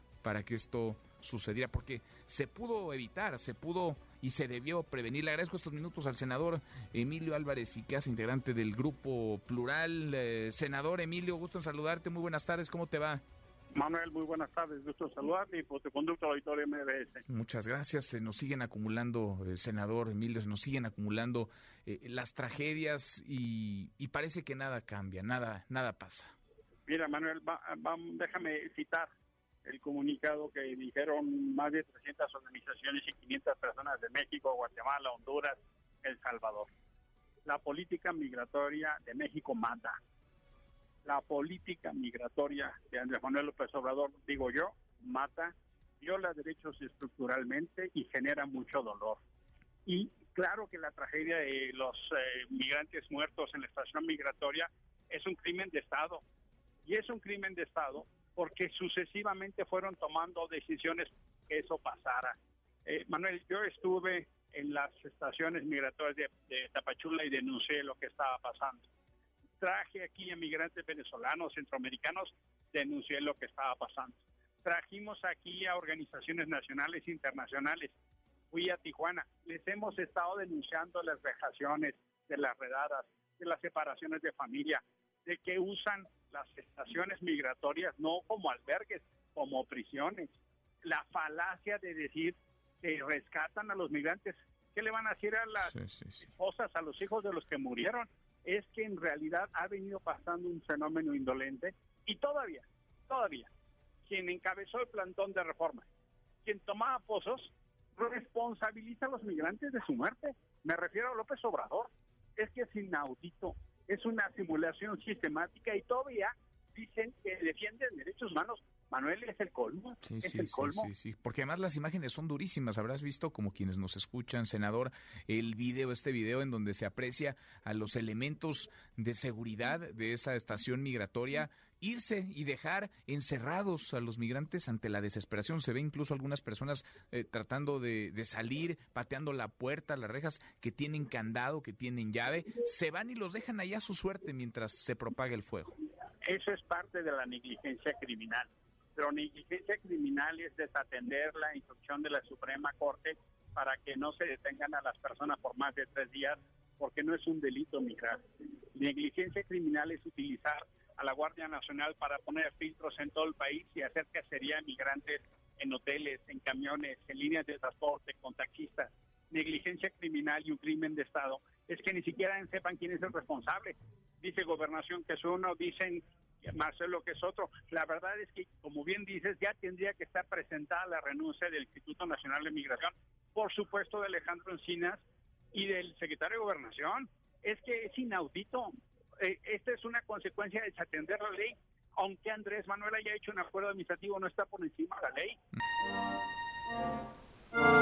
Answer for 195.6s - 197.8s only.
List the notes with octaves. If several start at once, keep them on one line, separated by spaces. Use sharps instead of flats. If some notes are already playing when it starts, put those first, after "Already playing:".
Already playing: A#5
G2 G3 A#3
D2 C3 A#3
F2 D3 A#3 F5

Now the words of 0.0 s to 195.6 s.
para que esto sucediera? Porque se pudo evitar, se pudo y se debió prevenir. Le agradezco estos minutos al senador Emilio Álvarez y Casa, integrante del Grupo Plural. Eh, senador Emilio, gusto en saludarte. Muy buenas tardes, ¿cómo te va? Manuel, muy buenas tardes, gusto saludarte y por tu conducto al auditorio MBS. Muchas gracias, se nos siguen acumulando, eh, senador Emilio, se nos siguen acumulando eh, las tragedias y, parece que nada cambia, nada, nada pasa. Mira, Manuel, déjame citar el comunicado que dijeron más de 300 organizaciones y 500 personas de México, Guatemala, Honduras, El Salvador. La política migratoria de México mata. La política migratoria de Andrés Manuel López Obrador, digo yo, mata, viola derechos estructuralmente y genera mucho dolor. Y claro que la tragedia de los eh, migrantes muertos en la estación migratoria es un crimen de Estado. Y es un crimen de Estado porque sucesivamente fueron tomando decisiones que eso pasara. Eh, Manuel, yo estuve en las estaciones migratorias de, Tapachula y denuncié lo que estaba pasando. Traje aquí a migrantes venezolanos, centroamericanos, denuncié lo que estaba pasando. Trajimos aquí a organizaciones nacionales e internacionales. Fui a Tijuana. Les hemos estado denunciando las vejaciones de las redadas, de las separaciones de familia, de que usan las estaciones migratorias no como albergues, como prisiones. La falacia de decir que rescatan a los migrantes, ¿qué le van a decir a las esposas, a los hijos de los que murieron? Es que en realidad ha venido pasando un fenómeno indolente y todavía, todavía, quien encabezó el plantón de reforma, quien tomaba pozos, responsabiliza a los migrantes de su muerte. Me refiero a López Obrador. Es que es inaudito es una simulación sistemática y todavía dicen que defienden derechos humanos. Manuel es el colmo. Sí, es sí, el colmo. sí, sí, porque además las imágenes son durísimas. Habrás visto, como quienes nos escuchan, senador, el video, este video en donde se aprecia a los elementos de seguridad de esa estación migratoria irse y dejar encerrados a los migrantes ante la desesperación. Se ve incluso algunas personas eh, tratando de, salir, pateando la puerta, las rejas que tienen candado, que tienen llave. Se van y los dejan allá a su suerte mientras se propaga el fuego. Eso es parte de la negligencia criminal. Pero negligencia criminal es desatender la instrucción de la Suprema Corte para que no se detengan a las personas por más de tres días, porque no es un delito migrar. Negligencia criminal es utilizar a la Guardia Nacional para poner filtros en todo el país y hacer cacería migrantes en hoteles, en camiones, en líneas de transporte, con taxistas. Negligencia criminal y un crimen de Estado es que ni siquiera sepan quién es el responsable. Dice Gobernación que es uno, dicen Marcelo que es otro. La verdad es que, como bien dices, ya tendría que estar presentada la renuncia del Instituto Nacional de Migración, por supuesto de Alejandro Encinas y del secretario de Gobernación. Es que es inaudito. Eh, esta es una consecuencia de desatender la ley. Aunque Andrés Manuel haya hecho un acuerdo administrativo, no está por encima de la ley.